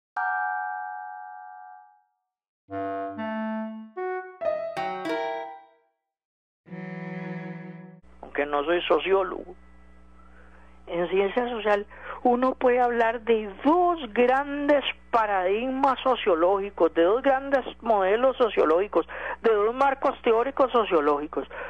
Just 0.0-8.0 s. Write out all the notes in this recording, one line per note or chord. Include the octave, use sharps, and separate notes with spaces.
F#5 G#5 A#5 D6 F6 G6
G2
A3
F#4
D#5 E5
F#3 G5
E4 A#4
E3 F#3